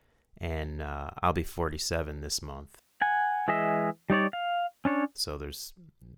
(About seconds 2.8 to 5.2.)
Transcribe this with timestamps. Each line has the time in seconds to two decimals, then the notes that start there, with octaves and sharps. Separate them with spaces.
3.01 F#5 G#5
3.48 E3 G#3 G#4 D#5 E5
4.10 G3 D#4 C#5 D5
4.33 F5
4.85 C#4 D4 C#5